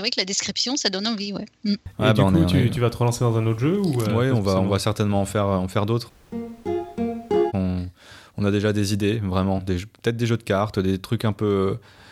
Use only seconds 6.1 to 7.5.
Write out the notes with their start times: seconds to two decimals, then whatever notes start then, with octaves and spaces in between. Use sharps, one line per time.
6.32 A#3
6.66 F4 G#4
6.98 A#3
7.31 F4 G#4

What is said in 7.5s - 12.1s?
On, on a déjà des idées, vraiment. Peut-être des jeux de cartes, des trucs un peu.